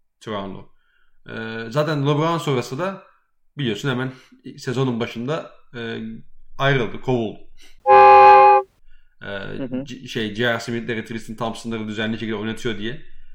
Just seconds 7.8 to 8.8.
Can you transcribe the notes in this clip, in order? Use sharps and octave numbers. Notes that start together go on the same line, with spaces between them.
G4 C5 G#5